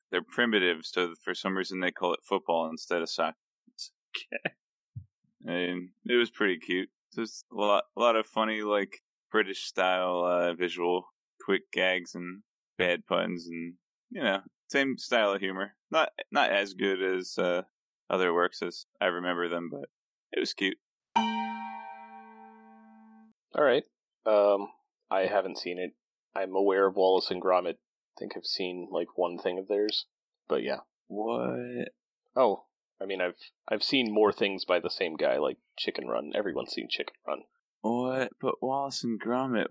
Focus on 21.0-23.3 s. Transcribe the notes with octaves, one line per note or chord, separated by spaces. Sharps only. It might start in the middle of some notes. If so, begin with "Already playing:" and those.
A3 G5 A#5 F#7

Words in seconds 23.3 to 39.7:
All right. Um, I haven't seen it. I'm aware of Wallace and Gromit. I think I've seen like one thing of theirs, but yeah. What? Oh, I mean, I've I've seen more things by the same guy, like Chicken Run. Everyone's seen Chicken Run. What? But Wallace and Gromit